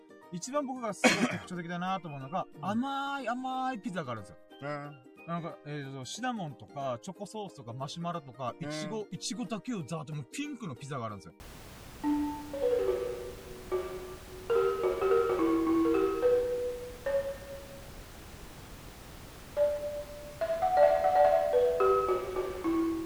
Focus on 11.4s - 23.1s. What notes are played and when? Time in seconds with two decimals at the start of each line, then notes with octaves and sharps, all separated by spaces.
12.04 D4
12.53 C#5
12.62 B4
12.71 A#4
12.79 G4
12.88 F#4
13.72 F#4
14.50 A#4
14.55 G4
14.83 F#4
15.02 G4
15.11 A#4
15.29 F#4
15.39 E4
15.67 E4
15.85 A#4
15.94 G4
16.22 B4
17.06 C#5
19.57 D5
20.41 E5
20.62 F#5
20.77 D5
20.83 E5
21.04 F#5
21.15 D5
21.25 E5
21.53 B4
21.80 G4
22.08 F#4
22.36 F#4
22.64 E4